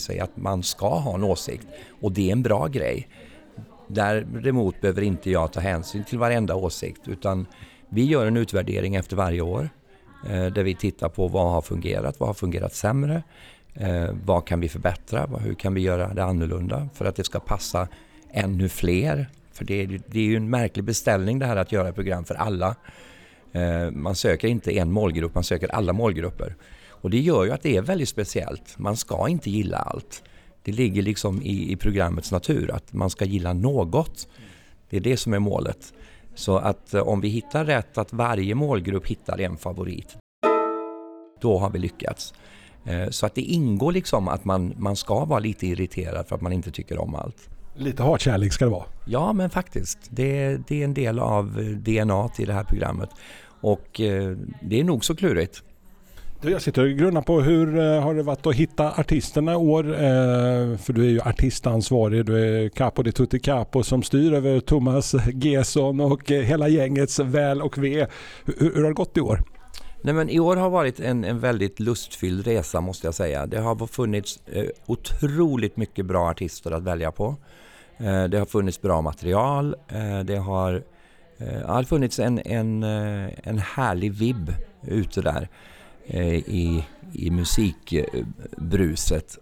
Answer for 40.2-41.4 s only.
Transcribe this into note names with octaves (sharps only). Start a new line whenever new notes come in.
E4 A4 D#5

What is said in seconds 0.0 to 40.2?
sig att man ska ha en åsikt. Och det är en bra grej. Däremot behöver inte jag ta hänsyn till varenda åsikt utan vi gör en utvärdering efter varje år eh, där vi tittar på vad har fungerat, vad har fungerat sämre, eh, vad kan vi förbättra, hur kan vi göra det annorlunda för att det ska passa ännu fler. För det är, ju- det är ju en märklig beställning det här att göra program för alla. Eh, man söker inte en målgrupp, man söker alla målgrupper. Och det gör ju att det är väldigt speciellt. Man ska inte gilla allt. Det ligger liksom i, i programmets natur att man ska gilla något. Det är det som är målet. Så att eh, om vi hittar rätt, att varje målgrupp hittar en favorit,